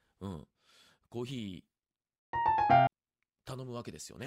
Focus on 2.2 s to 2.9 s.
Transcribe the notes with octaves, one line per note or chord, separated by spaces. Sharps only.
A#5
A5
G#5
C3 F5 G5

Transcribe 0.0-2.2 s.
うん、コーヒー